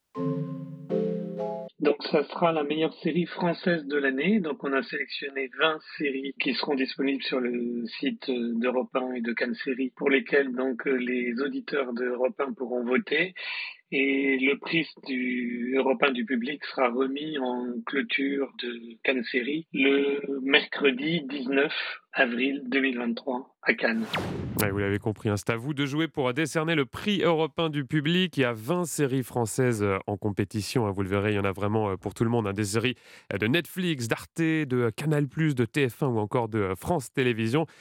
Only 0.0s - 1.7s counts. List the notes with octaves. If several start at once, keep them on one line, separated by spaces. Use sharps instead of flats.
D3 D#3 F3 C4 A4 C6
F3 G#3 D#4 G4 A4 C5
G#4 C5 E5 G#5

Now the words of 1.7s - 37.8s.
Donc ça sera la meilleure série française de l'année. Donc on a sélectionné 20 séries qui seront disponibles sur le site d'Europe 1 et de Cannes Série pour lesquelles donc les auditeurs d'Europe 1 pourront voter. Et le prix du européen du public sera remis en clôture de Cannes Série le mercredi 19 avril 2023 à Cannes. vous l'avez compris, hein, c'est à vous de jouer pour décerner le prix européen du public. Il y a 20 séries françaises euh, en compétition. Hein, vous le verrez, il y en a vraiment euh, pour tout le monde. Hein, des séries euh, de Netflix, d'Arte, de Canal, de TF1 ou encore de France Télévisions.